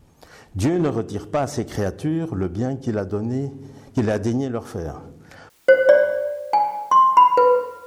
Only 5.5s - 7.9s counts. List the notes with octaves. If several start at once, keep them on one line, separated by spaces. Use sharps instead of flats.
C5
D5
G#5
C6
B5
B4